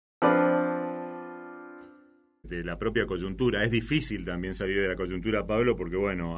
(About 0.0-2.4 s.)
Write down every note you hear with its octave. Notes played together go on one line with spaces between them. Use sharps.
F3 C4 D4 F4 B4 D5